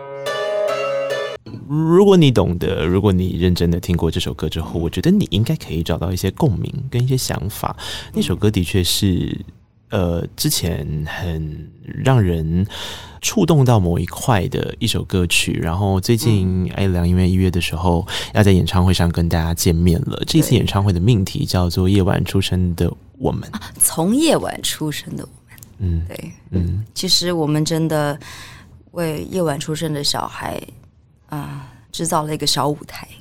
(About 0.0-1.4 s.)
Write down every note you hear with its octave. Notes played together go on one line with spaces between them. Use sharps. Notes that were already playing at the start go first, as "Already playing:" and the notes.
Already playing: C#3
G#3 B4 D5
C#3 C#5 E5
G#3 B4 D5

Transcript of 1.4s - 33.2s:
如果你懂得，如果你认真的听过这首歌之后，我觉得你应该可以找到一些共鸣跟一些想法。那首歌的确是，呃，之前很让人触动到某一块的一首歌曲。然后最近艾良因为一月的时候要在演唱会上跟大家见面了。这次演唱会的命题叫做《夜晚出生的我们》，从夜晚出生的我们。嗯，对，嗯，其实我们真的为夜晚出生的小孩。啊！制造了一个小舞台。